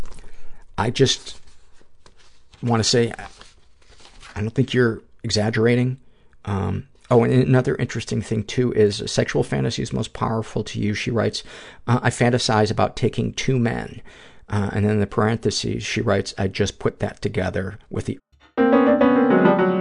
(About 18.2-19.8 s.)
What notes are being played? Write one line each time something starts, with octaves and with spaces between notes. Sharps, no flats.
A#3 C4
B3 C#4
C4 D4
B3 C#4
A#3 C4
F#3 G#3
F3 G3
F#3